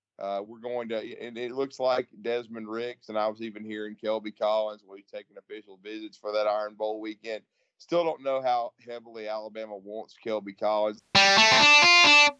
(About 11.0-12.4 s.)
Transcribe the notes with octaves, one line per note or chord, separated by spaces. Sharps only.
G3
A3
C4
D4
F4
D4